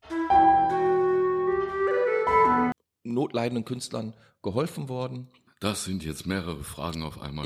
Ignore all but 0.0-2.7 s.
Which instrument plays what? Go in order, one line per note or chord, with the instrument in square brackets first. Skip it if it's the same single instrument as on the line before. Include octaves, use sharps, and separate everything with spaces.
[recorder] E4
[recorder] F#4 [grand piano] G5
[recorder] E4
F#4
G4
G4
D5
B4
A4
[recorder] A4 [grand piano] B5
[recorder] B3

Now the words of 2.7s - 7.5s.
notleidenden Künstlern geholfen worden? Das sind jetzt mehrere Fragen auf einmal.